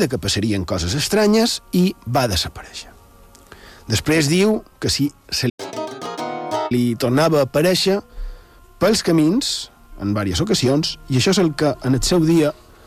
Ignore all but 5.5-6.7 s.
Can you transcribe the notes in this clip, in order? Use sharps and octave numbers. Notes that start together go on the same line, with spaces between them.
G2 F3 F#3 C#4 E4
A3 D#4
C#3 G4
F3 F4 G#4 A#4
A#2 D3 D#3 B3 F4 F#5
D#4 F#4 G#4 A4 E5